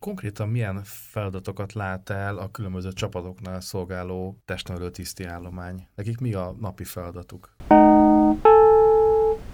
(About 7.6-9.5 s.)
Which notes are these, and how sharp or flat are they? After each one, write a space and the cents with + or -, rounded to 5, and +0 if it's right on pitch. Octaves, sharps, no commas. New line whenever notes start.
A3 -40 D#4 -15 F#5 +30
A4 +0 G#5 +0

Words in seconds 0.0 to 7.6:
Konkrétan milyen feladatokat lát el a különböző csapatoknál szolgáló testnevelő tiszti állomány? Nekik mi a napi feladatuk?